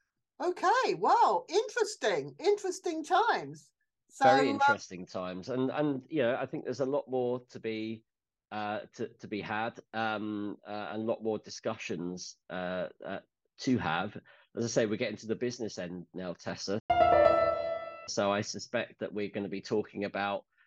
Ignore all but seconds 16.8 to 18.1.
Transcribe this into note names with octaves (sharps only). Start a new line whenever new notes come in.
F5
E5
D5
E5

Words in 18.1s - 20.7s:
So I suspect that we're going to be talking about